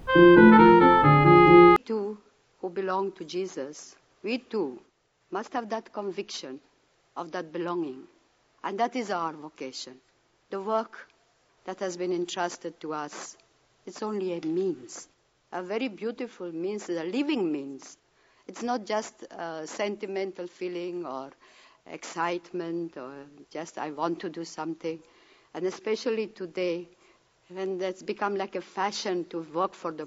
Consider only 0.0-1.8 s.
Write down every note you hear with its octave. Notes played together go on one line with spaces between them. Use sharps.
C5
F3
A3 B4
A4
F3 A#4
C4 A4
D3 G#4
F3 G#4
F3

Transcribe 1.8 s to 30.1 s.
too, who belong to Jesus, we too must have that conviction of that belonging. And that is our vocation. The work that has been entrusted to us, it's only a means, a very beautiful means, a living means. It's not just a sentimental feeling or excitement or just I want to do something. And especially today, when that's become like a fashion to work for the